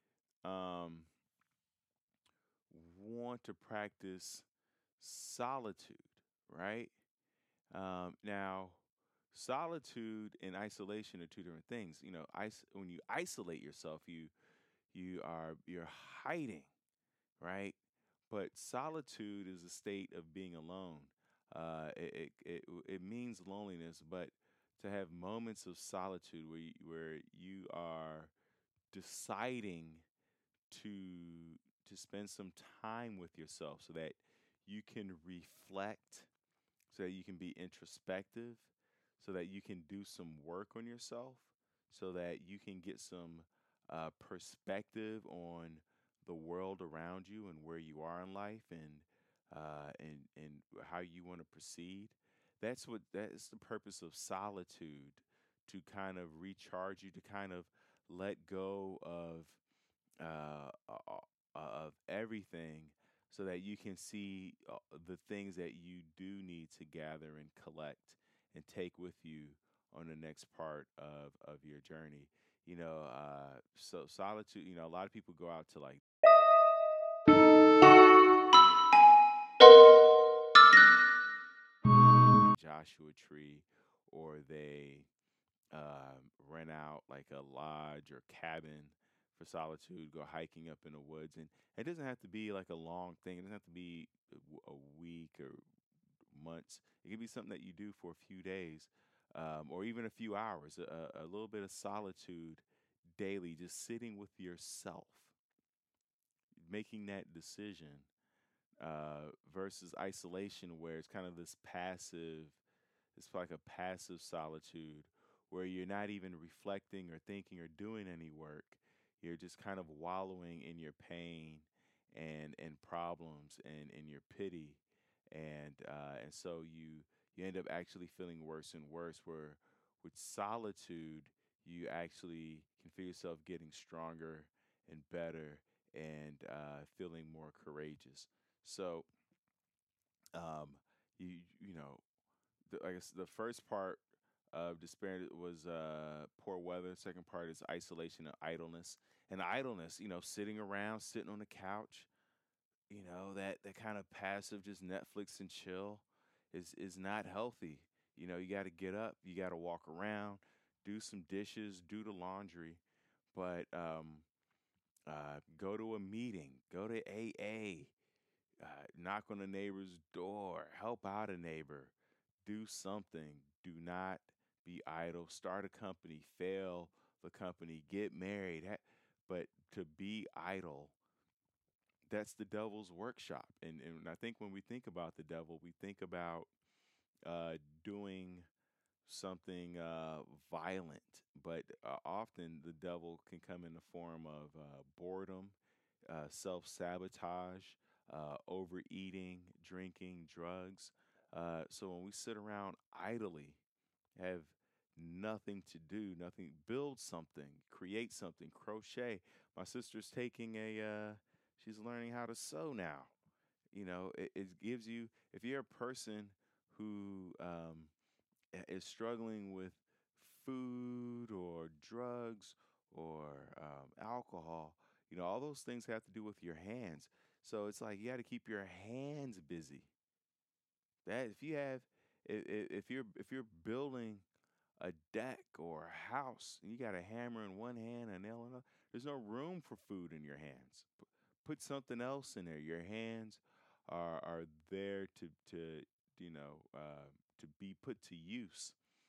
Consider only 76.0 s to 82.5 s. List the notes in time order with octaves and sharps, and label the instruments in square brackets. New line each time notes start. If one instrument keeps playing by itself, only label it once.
[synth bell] D#5 E5 D#6
[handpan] D#4 [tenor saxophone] A4
[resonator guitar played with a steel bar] F#4
[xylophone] B5 E6
G#5
A#4 B4 D#5 F#5 C6
D6 E6 F6 A6
F#6 A#6
[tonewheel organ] B2 G#3 [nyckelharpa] D#4 C#6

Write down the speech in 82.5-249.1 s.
Joshua Tree or they um, rent out like a lodge or cabin for solitude, go hiking up in the woods. And it doesn't have to be like a long thing, it doesn't have to be a week or months. It can be something that you do for a few days um, or even a few hours, a, a little bit of solitude daily, just sitting with yourself, making that decision uh, versus isolation, where it's kind of this passive, it's like a passive solitude where you're not even reflecting or thinking or doing any work. You're just kind of wallowing in your pain and and problems and in your pity. And uh, and so you you end up actually feeling worse and worse where with solitude you actually can feel yourself getting stronger and better and uh, feeling more courageous. So um, you you know the, I guess the first part of despair was uh, poor weather. Second part is isolation and idleness. And idleness, you know, sitting around, sitting on the couch, you know, that that kind of passive, just Netflix and chill, is is not healthy. You know, you got to get up, you got to walk around, do some dishes, do the laundry, but um, uh, go to a meeting, go to AA, uh, knock on a neighbor's door, help out a neighbor, do something. Do not be idle. Start a company, fail the company, get married. But to be idle, that's the devil's workshop. And, and I think when we think about the devil, we think about uh, doing something uh, violent, but uh, often the devil can come in the form of uh, boredom, uh, self sabotage, uh, overeating, drinking, drugs. So when we sit around idly, have nothing to do, nothing, build something, create something, crochet. My sister's taking a, uh, she's learning how to sew now. You know, it, it gives you, if you're a person who um, is struggling with food or drugs or um, alcohol, you know, all those things have to do with your hands. So it's like you got to keep your hands busy. That if you have, if, if you're if you're building a deck or a house and you got a hammer in one hand and a nail in another, there's no room for food in your hands. Put something else in there. Your hands are are there to to you know uh, to be put to use.